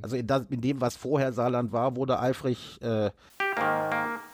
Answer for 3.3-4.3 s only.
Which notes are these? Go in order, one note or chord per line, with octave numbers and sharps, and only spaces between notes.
G4
G#2 D#3 A#3
A#3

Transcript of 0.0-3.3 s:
Also in, das, in, dem, was vorher Saarland war, wurde eifrig, äh,